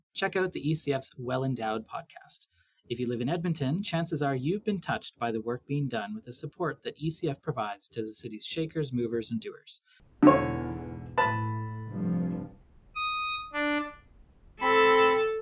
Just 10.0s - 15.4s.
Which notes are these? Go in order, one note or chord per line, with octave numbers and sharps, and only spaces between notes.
E2 G#2 B2 D3 C#5
A2 B4 A5 B5
F1 G2 F3
D#6
D4
C4 A4 B5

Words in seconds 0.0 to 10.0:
Check out the ECF's Well Endowed podcast. If you live in Edmonton, chances are you've been touched by the work being done with the support that ECF provides to the city's shakers, movers, and doers.